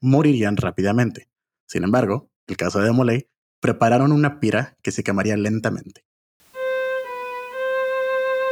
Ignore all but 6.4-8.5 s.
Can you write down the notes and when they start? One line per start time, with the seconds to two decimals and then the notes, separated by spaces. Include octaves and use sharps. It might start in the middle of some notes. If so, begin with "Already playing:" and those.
6.56 C5
7.07 B4
7.57 C5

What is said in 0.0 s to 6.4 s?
morirían rápidamente. Sin embargo, el caso de Molay prepararon una pira que se quemaría lentamente,